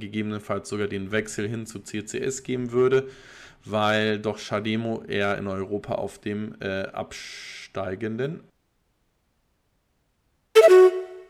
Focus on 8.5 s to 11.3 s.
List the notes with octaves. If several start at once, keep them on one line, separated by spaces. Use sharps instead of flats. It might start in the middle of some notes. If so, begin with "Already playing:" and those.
A4
E5
F#4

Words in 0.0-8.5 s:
gegebenenfalls sogar den Wechsel hin zu CCS geben würde, weil doch Shademo eher in Europa auf dem äh, absteigenden